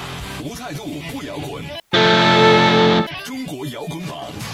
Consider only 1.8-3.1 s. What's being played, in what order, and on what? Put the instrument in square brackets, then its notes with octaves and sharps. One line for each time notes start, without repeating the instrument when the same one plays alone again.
[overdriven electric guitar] F3 A3 [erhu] A4